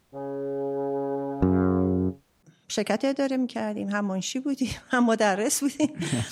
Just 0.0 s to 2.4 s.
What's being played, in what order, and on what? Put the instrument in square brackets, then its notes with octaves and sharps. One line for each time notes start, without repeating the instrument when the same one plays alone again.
[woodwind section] C#3
[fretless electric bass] F#2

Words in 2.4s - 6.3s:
شرکت اداره می‌کردیم هم منشی بودیم هم مدرس بودیم.